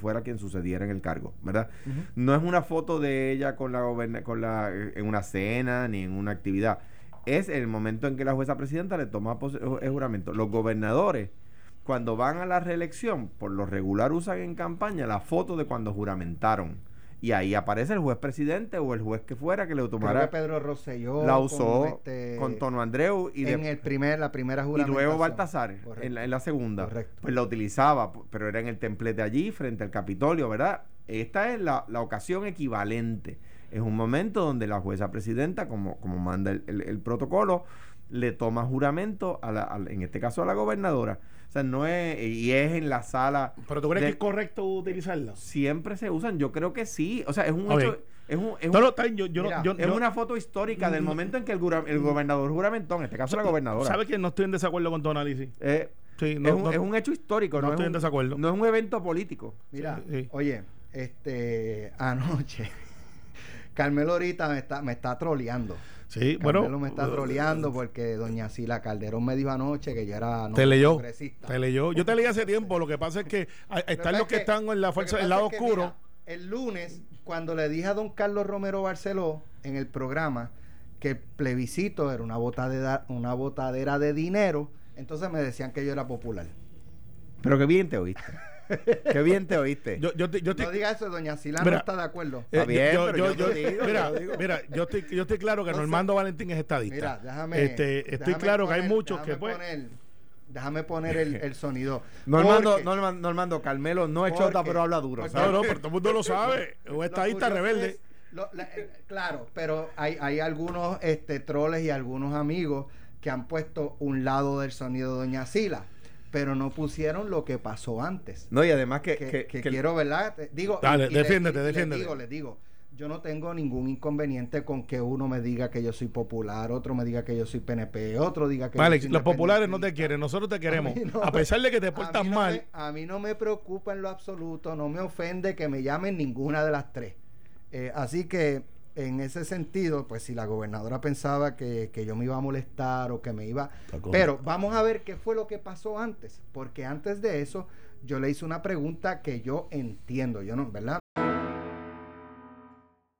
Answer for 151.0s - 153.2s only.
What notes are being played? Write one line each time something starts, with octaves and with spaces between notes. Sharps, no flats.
B1 F2 E3 B3 A4 E5